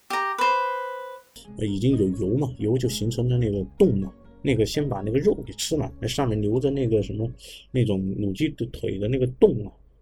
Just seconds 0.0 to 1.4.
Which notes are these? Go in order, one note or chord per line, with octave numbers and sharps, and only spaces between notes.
G4 A#5
B4 C5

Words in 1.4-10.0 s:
已经有油嘛，油就形成了那个冻嘛，那个先把那个肉给吃了，那上面留着那个什么那种卤鸡的腿的那个冻啊，